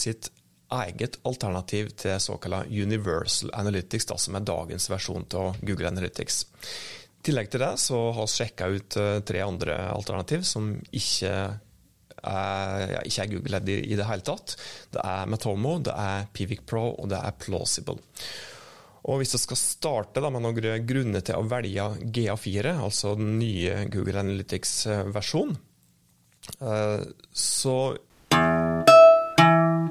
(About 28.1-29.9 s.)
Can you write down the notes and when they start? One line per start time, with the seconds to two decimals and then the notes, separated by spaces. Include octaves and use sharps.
28.31 E2
28.87 E5
29.38 E3